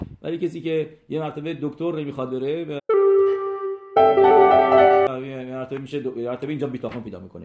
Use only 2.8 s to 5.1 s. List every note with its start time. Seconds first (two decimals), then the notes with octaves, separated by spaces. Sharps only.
2.89 A4
2.94 G4
3.96 A4 E5 G5
4.17 G4
4.24 F#5 A5
4.31 A4
4.37 G4 F#5
4.51 E5 G5
4.58 G4
4.72 E5
4.78 D5 F#5